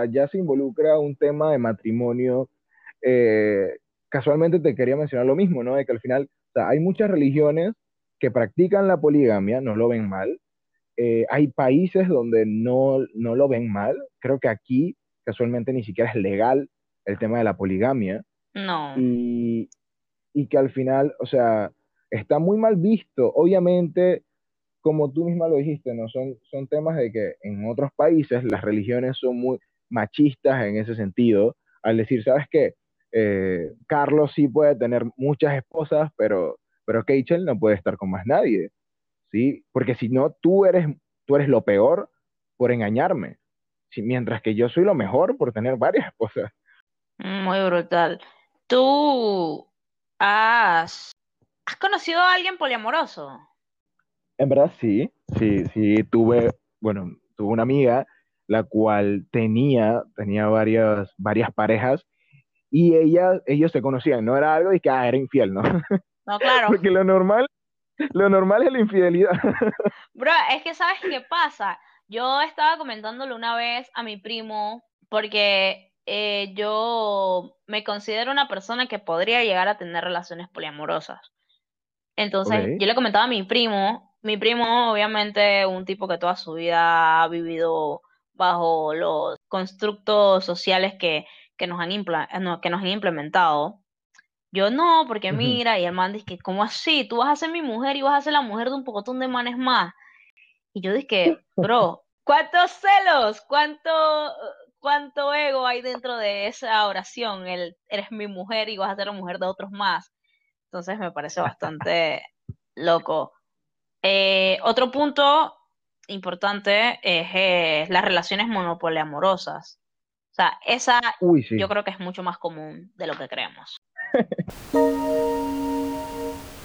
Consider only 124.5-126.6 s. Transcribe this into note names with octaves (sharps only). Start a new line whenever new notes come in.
C#4 A#4 D#5 A#5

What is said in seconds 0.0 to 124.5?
ya se involucra un tema de matrimonio. Eh, casualmente te quería mencionar lo mismo, ¿no? De que al final, o sea, hay muchas religiones que practican la poligamia, no lo ven mal, eh, hay países donde no, no lo ven mal. Creo que aquí casualmente ni siquiera es legal el tema de la poligamia. No. Y, y que al final, o sea, está muy mal visto. Obviamente, como tú misma lo dijiste, ¿no? Son, son temas de que en otros países las religiones son muy machistas en ese sentido, al decir, ¿sabes qué? Eh, Carlos sí puede tener muchas esposas, pero, pero Kachel no puede estar con más nadie, ¿sí? Porque si no, tú eres, tú eres lo peor por engañarme, ¿sí? mientras que yo soy lo mejor por tener varias esposas. Muy brutal. ¿Tú has, has conocido a alguien poliamoroso? En verdad sí, sí, sí, tuve, bueno, tuve una amiga la cual tenía, tenía varias, varias parejas y ella, ellos se conocían, no era algo de que ah, era infiel, ¿no? No, claro. Porque lo normal, lo normal es la infidelidad. Bro, es que sabes qué pasa. Yo estaba comentándole una vez a mi primo porque eh, yo me considero una persona que podría llegar a tener relaciones poliamorosas. Entonces, yo le comentaba a mi primo, mi primo obviamente un tipo que toda su vida ha vivido bajo los constructos sociales que, que, nos, han que nos han implementado. Yo no, porque mira, y el man dice que, ¿cómo así? Tú vas a ser mi mujer y vas a ser la mujer de un pocotón de manes más. Y yo dije, bro, ¿cuántos celos? ¿Cuánto, cuánto ego hay dentro de esa oración? El, eres mi mujer y vas a ser la mujer de otros más. Entonces me parece bastante loco. Eh, otro punto importante es las relaciones monopoliamorosas. O sea, esa yo creo que es mucho más común de lo que creemos.